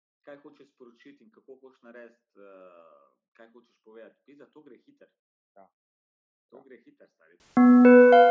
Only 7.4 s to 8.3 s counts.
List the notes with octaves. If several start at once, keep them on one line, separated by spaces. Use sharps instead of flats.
B3
B4
F5